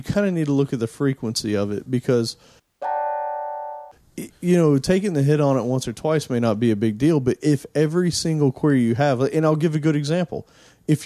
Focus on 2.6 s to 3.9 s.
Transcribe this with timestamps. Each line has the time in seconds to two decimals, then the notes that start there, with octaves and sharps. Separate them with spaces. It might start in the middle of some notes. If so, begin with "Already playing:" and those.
2.82 C#5 D5 F#5 G5 A5 A#5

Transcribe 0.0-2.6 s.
kind of need to look at the frequency of it because